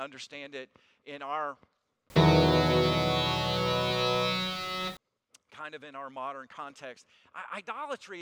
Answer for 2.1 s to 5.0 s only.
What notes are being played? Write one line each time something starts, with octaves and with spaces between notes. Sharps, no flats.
E2 B2 D#3 F3 F#3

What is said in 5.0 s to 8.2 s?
kind of in our modern context. Idolatry